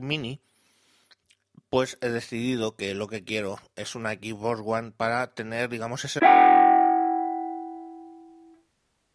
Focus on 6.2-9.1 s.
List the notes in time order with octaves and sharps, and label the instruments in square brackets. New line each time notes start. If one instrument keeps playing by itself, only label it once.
[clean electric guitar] E4 E5 F#5 G5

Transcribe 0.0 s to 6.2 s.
mini, pues he decidido que lo que quiero es una Xbox One para tener, digamos, ese